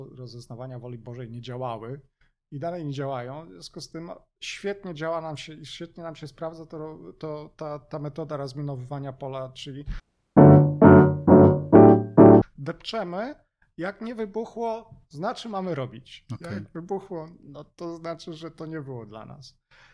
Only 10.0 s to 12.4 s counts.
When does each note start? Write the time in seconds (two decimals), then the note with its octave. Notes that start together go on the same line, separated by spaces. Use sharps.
10.36 G1 F#2 D3 A3
10.82 G1 F#2 D3 A3
11.27 G1 F#2 D3 A3
11.72 A2 F#3 A3 D4 G4
12.17 A2 F#3 A3 D4 G4